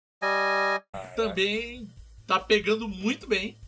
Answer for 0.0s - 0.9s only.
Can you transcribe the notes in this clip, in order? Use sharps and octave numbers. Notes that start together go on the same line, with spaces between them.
G3 D#5 G#5